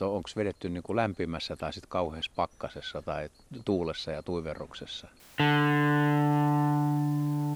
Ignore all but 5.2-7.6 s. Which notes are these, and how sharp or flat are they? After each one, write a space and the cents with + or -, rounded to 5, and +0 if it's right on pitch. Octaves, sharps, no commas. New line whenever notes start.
D3 +5